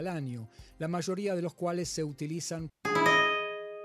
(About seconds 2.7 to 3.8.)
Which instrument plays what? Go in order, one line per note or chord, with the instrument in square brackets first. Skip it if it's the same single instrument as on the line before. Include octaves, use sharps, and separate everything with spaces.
[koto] G#4
E4
D#5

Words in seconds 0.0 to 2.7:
al año, la mayoría de los cuales se utilizan